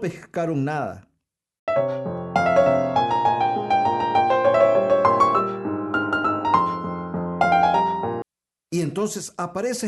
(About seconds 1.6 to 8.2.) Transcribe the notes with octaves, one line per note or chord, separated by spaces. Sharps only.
E5
C3 C#5
F2
F2 F5
E5
C#5
C3 E5
A#2 G#5
A#5
A#2 G#5
G5
G#3
G5
A#2 A#5
A#5
A#2 G5
C5
A#2 C#5
E5
C#5
G3 C#5
C#5
A#2 C6
C#6
G3 E6
G#2
G#2 F6
F6
G#2 E6
A#5
F2 C6
F2
F2
F2 F5
G5
G#5
G3 A#5
A#2